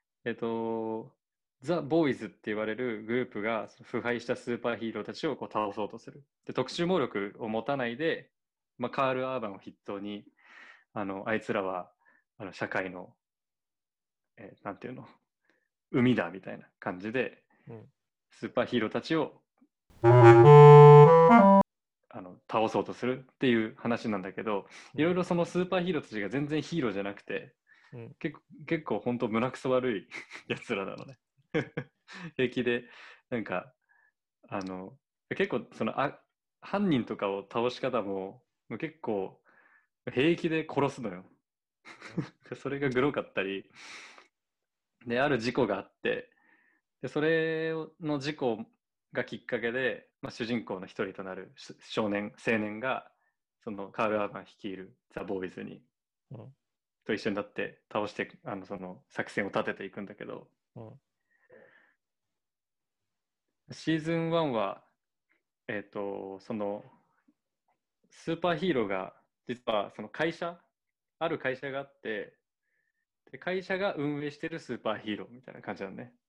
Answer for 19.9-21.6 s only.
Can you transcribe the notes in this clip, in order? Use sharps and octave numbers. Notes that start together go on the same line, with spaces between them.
A#2
B2
A#2
A#2
D3
E3
A#3
G3